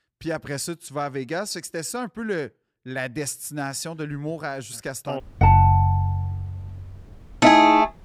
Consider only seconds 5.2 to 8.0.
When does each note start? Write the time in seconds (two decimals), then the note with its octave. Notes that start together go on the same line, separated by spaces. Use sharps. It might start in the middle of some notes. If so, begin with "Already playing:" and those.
5.41 F#1 F#5 A5
7.42 A3 D#4 E4 G#4 E5